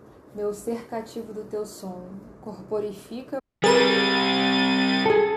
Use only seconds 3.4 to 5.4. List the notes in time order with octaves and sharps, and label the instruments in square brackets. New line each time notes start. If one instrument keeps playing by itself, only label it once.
[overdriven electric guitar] C3 G3 [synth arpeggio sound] G#4 A#4 B4 [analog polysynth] A6 D#7
[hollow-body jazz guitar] G#4 A4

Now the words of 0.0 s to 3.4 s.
Meu ser cativo do teu sono, corporifica